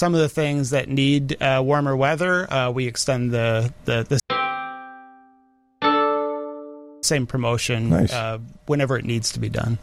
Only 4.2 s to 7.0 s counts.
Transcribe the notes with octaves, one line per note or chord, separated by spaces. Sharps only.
C4 G4
D4 A4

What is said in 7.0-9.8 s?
same promotion Nice. uh, whenever it needs to be done.